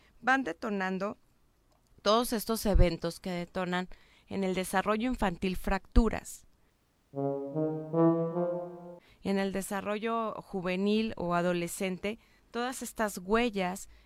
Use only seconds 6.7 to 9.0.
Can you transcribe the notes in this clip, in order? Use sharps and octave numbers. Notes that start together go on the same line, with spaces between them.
C#3
D#3
E3
F3